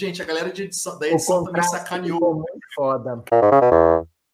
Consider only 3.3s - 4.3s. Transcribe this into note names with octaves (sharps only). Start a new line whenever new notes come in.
A#2
G#2
C#3
B2
E2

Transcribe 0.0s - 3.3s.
Gente, a galera de edição, da edição também sacaneou muito foda.